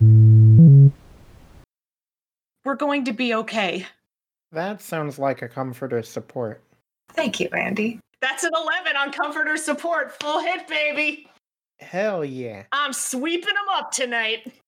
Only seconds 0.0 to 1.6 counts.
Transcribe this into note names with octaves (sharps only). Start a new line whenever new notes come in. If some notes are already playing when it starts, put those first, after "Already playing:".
Already playing: A2
E3
C#3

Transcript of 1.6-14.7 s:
We're going to be okay. That sounds like a comfort or support. Thank you, Andy. That's an 11 on comfort or support. Full hit, baby. Hell yeah. I'm sweeping them up tonight.